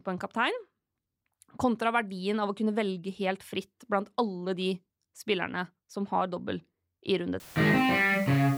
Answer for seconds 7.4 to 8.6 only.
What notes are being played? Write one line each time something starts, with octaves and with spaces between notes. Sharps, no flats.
D#3 G#3
C4
G3
C#3